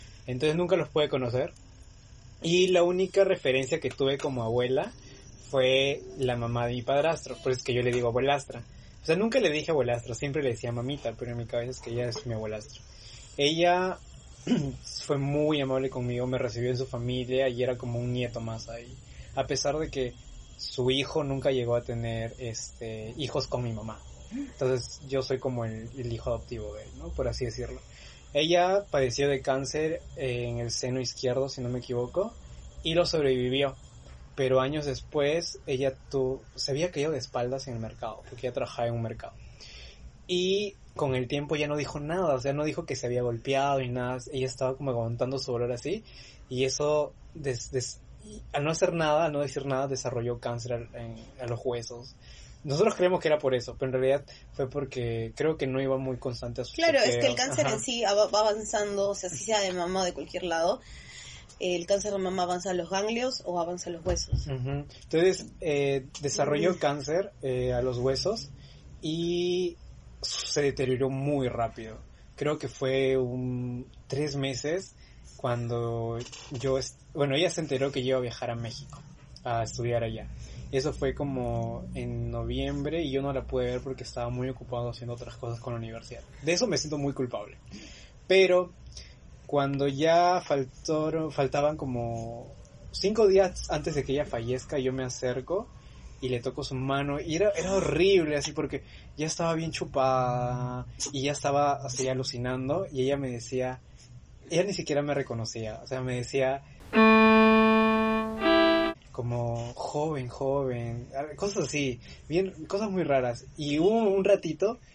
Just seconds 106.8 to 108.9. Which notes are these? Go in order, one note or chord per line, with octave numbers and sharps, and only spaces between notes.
A3
E4 G4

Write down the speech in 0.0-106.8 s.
Entonces nunca los pude conocer. Y la única referencia que tuve como abuela fue la mamá de mi padrastro. Por eso es que yo le digo abuelastra. O sea, nunca le dije abuelastra, siempre le decía mamita, pero en mi cabeza es que ella es mi abuelastra. Ella fue muy amable conmigo, me recibió en su familia y era como un nieto más ahí. A pesar de que su hijo nunca llegó a tener este hijos con mi mamá. Entonces yo soy como el, hijo adoptivo de él, ¿no? Por así decirlo. Ella padeció de cáncer en el seno izquierdo, si no me equivoco, y lo sobrevivió. Pero años después ella tu, se había caído de espaldas en el mercado, porque ella trabajaba en un mercado. Y con el tiempo ya no dijo nada, o sea, no dijo que se había golpeado y nada, ella estaba como aguantando su dolor así, y eso, des- des- y al no hacer nada, al no decir nada, desarrolló cáncer al- en- a los huesos. Nosotros creemos que era por eso, pero en realidad fue porque creo que no iba muy constante a sus Claro, es que el cáncer Ajá. en sí va va avanzando, o sea, si sea de mama o de cualquier lado, el cáncer de mama avanza a los ganglios o avanza a los huesos. Entonces, eh, desarrolló cáncer eh, a los huesos y se deterioró muy rápido. Creo que fue un tres meses cuando yo, bueno, ella se enteró que yo iba a viajar a México a estudiar allá. Eso fue como en noviembre y yo no la pude ver porque estaba muy ocupado haciendo otras cosas con la universidad. De eso me siento muy culpable. Pero cuando ya faltaban como cinco días antes de que ella fallezca, yo me acerco y le toco su mano y era, era horrible así porque ya estaba bien chupada y ya estaba así alucinando y ella me decía, ella ni siquiera me reconocía, o sea, me decía